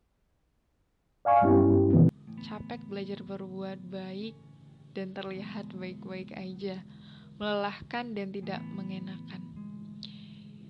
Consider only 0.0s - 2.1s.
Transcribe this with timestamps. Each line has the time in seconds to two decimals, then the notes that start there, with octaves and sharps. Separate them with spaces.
1.25 D5 F5 G#5 C#6
1.42 G2 G3 B3 C#4 E4 G4
1.93 A2 C3 E3 B3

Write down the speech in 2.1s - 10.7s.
capek belajar berbuat baik dan terlihat baik-baik aja, melelahkan dan tidak mengenakan.